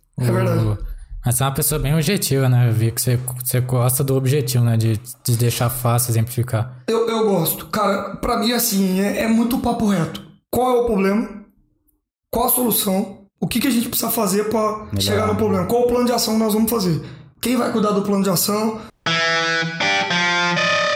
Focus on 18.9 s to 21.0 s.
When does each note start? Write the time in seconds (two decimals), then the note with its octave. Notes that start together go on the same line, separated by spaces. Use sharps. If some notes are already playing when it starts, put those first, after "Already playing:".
19.07 E3
19.81 D4 G4
20.11 F3
20.57 D5 D#5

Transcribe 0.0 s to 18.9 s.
É O- verdade. Mas você é uma pessoa bem objetiva, né? Eu vi que você, você gosta do objetivo, né? De, de deixar fácil exemplificar. Eu, eu gosto. Cara, pra mim, assim, é, é muito papo reto. Qual é o problema? Qual a solução? O que, que a gente precisa fazer pra chegar no problema? Qual o plano de ação que nós vamos fazer? Quem vai cuidar do plano de ação?